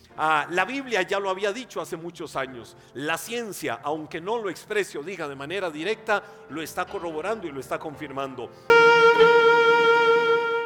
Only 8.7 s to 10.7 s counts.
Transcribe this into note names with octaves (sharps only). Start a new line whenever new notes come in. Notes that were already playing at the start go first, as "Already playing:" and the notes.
Already playing: A#4
A#4